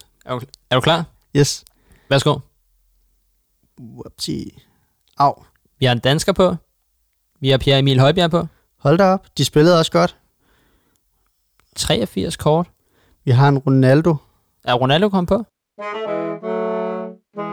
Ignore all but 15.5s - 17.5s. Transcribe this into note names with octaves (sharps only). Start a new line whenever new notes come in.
G#3
A3
E3 G#3
F#3 A3
E3 G#3